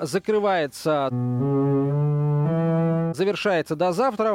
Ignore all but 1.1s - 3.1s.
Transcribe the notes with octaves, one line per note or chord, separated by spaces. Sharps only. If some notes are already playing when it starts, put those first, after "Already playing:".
Already playing: B2
C#3
D3
E3